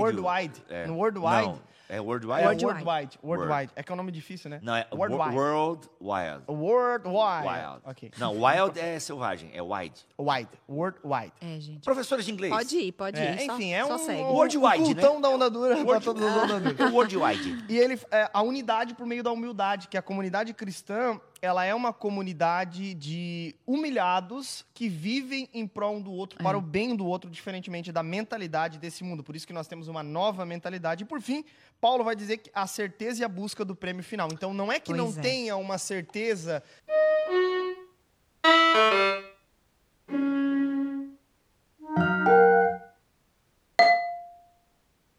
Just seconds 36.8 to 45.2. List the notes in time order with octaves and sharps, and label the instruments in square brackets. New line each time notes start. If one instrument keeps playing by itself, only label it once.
[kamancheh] D#5
F#4
[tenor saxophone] E4
A3
G3
[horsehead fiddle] C#4
[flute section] D#4
[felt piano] F#3 [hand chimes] F5 F6
[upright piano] A#4 [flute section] F5 F#6 [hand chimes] G5
[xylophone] F5